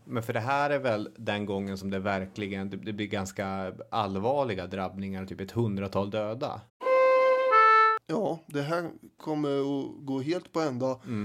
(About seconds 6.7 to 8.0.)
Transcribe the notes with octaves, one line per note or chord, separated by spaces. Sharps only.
C5
A4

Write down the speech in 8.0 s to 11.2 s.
Ja, det här kommer att gå helt på ända.